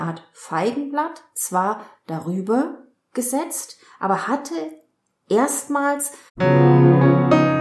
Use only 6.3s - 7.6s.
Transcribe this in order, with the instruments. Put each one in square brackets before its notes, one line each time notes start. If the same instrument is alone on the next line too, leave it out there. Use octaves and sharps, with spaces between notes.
[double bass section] C#3 F3 B3 [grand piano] F#3
[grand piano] C#4
D#4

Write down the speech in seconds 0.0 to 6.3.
Art Feigenblatt zwar darüber gesetzt, aber hatte erstmals